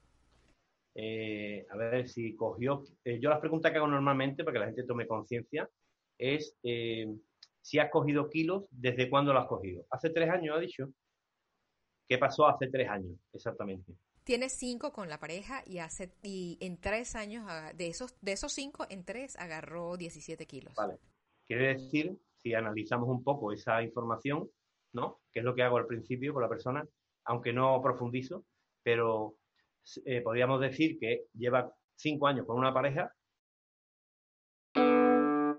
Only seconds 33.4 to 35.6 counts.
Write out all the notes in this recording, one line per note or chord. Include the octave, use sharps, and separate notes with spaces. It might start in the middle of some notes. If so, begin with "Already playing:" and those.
D3 B3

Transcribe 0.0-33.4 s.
Eh, a ver si cogió. Eh, yo las preguntas que hago normalmente para que la gente tome conciencia es eh, si has cogido kilos, ¿desde cuándo lo has cogido? Hace tres años, ha dicho. ¿Qué pasó hace tres años, exactamente? Tiene cinco con la pareja y hace y en tres años, ah, de esos, de esos cinco, en tres agarró 17 kilos. Vale. Quiere decir, si analizamos un poco esa información, ¿no? Que es lo que hago al principio con la persona, aunque no profundizo, pero eh, podríamos decir que lleva cinco años con una pareja,